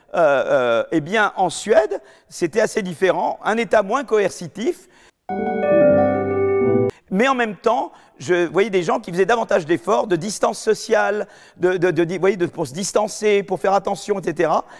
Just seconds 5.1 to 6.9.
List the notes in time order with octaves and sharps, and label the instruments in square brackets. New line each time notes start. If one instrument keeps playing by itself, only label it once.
[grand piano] G3 [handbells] F#5
[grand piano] A3
[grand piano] G3 [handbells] F#5
[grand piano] A3
[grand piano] G3 [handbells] D5
[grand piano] E3
[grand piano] D3 [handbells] C4
[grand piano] G2
[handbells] F#5
G4
G4
G4
[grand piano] B2
[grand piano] A2 [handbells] B4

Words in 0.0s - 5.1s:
euh, euh, eh bien, en Suède, c'était assez différent. Un État moins coercitif,